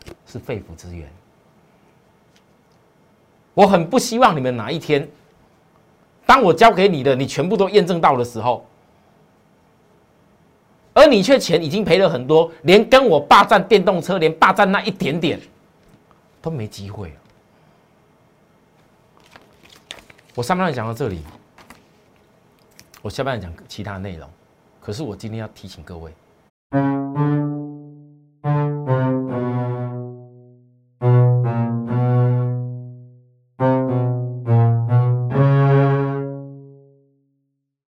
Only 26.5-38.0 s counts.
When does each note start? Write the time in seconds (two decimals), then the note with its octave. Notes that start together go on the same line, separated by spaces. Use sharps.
26.73 C#3
27.15 D3
28.44 D3
28.87 C3
29.30 B2
31.02 B2
31.45 A#2
31.87 B2
33.60 C3
33.89 B2
34.46 A#2
34.89 B2
35.32 C#3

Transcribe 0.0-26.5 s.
是肺腑之言。我很不希望你们哪一天，当我交给你的，你全部都验证到的时候，而你却钱已经赔了很多，连跟我霸占电动车，连霸占那一点点都没机会了。我上半段讲到这里，我下半段讲其他内容。可是我今天要提醒各位，